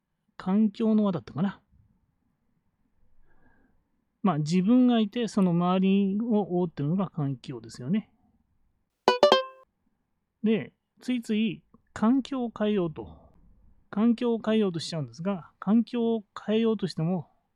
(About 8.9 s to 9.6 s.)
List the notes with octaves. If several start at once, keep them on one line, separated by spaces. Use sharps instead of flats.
B4
D5
C5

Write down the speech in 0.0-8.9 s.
環境の輪だったかな。まあ自分がいて、その周りを覆ってるのが環境ですよね。